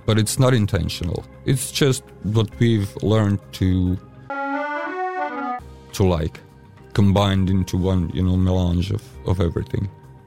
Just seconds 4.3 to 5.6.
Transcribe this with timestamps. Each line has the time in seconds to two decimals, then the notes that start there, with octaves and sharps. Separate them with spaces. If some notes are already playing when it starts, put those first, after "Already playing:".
Already playing: C#4
4.51 D4
4.74 E4
4.85 F#4
5.17 D4
5.28 B3
5.35 C#4
5.39 B3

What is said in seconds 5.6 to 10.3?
to like, combined into one, you know, melange of, of everything.